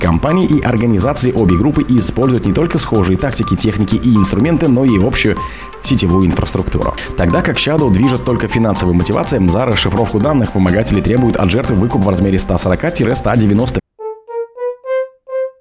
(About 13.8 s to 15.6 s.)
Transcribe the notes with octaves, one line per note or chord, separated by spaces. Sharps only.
A4
A#4
B4
C5
C5